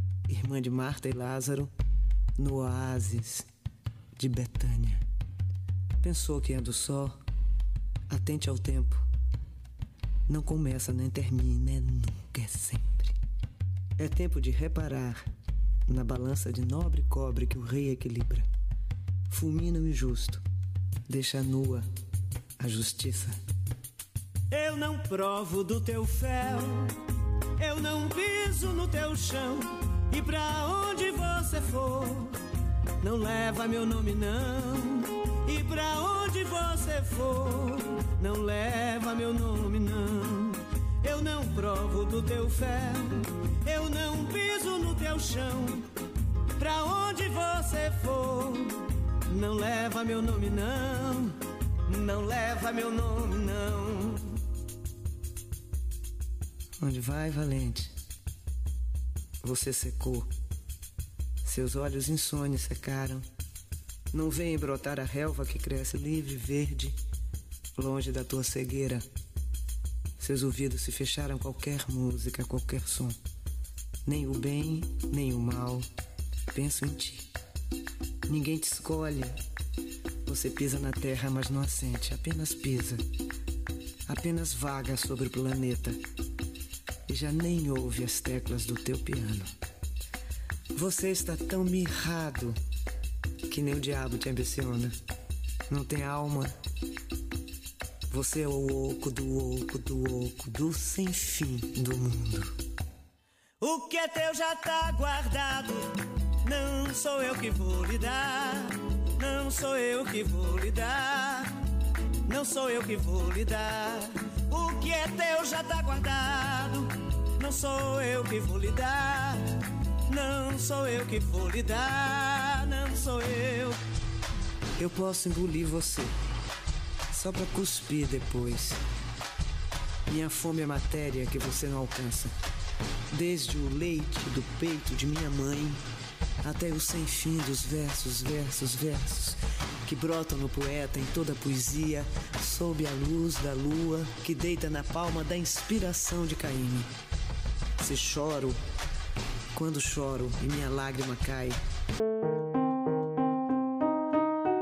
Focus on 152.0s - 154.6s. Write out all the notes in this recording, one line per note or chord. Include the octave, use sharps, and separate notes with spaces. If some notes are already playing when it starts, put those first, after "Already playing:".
Already playing: A3
D#3
C4
D#3
C4
C4
D#4
D#4
F#4